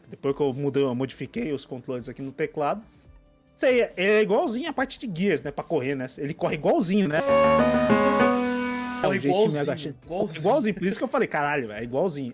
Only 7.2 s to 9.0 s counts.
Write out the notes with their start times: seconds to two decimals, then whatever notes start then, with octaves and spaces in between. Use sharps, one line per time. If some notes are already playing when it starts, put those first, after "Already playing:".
Already playing: C#4
7.28 D#2 C#5
7.44 D#2
7.59 B3 D#5
7.74 B3
7.89 G#3 C#5
8.05 C#4
8.20 B3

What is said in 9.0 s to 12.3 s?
Corre o igualzinho, igualzinho. igualzinho. Por isso que eu falei, caralho, é igualzinho.